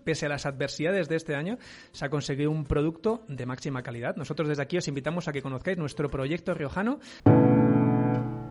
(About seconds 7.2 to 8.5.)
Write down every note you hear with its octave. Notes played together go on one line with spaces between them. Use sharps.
B2 D3 E3 A3 C#4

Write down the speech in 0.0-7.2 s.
Pese a las adversidades de este año, se ha conseguido un producto de máxima calidad. Nosotros desde aquí os invitamos a que conozcáis nuestro proyecto riojano